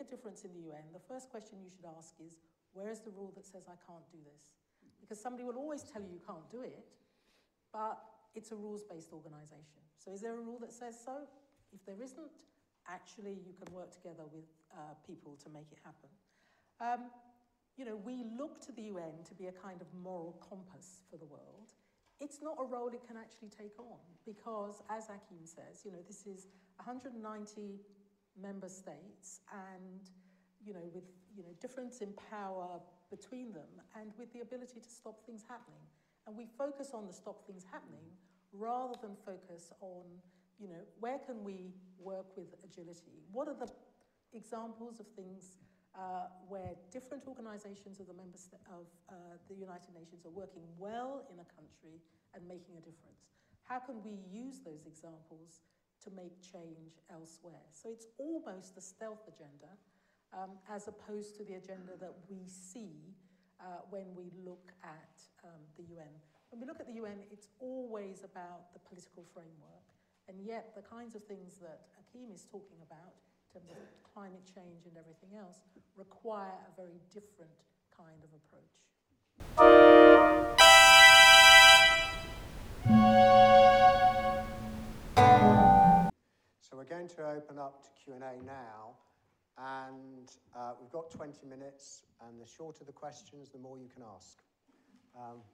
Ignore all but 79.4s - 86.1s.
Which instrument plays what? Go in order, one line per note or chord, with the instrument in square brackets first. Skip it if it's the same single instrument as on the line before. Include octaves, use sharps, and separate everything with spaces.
[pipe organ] D#4 F4 A#4 D5 D#5
[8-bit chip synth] E5 G5 B5
[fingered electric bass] A#2 A3 [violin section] C#5 F#5
[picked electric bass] G#2 B2 [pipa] D3 B3 D4
[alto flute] G#3
[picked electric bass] A#1 F#3 [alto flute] G5
[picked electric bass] F3 G3